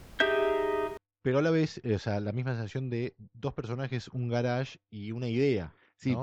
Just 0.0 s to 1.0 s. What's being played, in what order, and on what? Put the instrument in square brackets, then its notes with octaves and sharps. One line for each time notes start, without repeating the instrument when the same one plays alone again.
[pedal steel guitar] D#4 G4 G#4 E5 G6